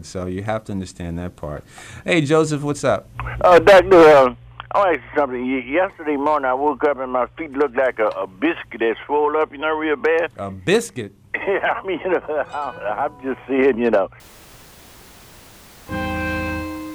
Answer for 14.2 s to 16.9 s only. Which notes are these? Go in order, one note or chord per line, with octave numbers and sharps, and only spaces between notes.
G#1 E2 G3 D#4 C5 G5